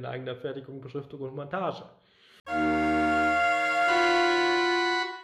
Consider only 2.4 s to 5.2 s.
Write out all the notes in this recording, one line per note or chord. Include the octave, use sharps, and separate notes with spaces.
D#2 D#3 C#5 F5
F4 F#4 B5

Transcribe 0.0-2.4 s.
eigener Fertigung, Beschriftung und Montage.